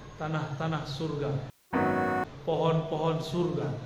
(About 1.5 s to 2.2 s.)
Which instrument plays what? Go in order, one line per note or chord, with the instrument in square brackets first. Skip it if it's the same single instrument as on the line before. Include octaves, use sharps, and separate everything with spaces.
[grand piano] G#1 F#2 D#3 F#3 B3 [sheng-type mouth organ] F#4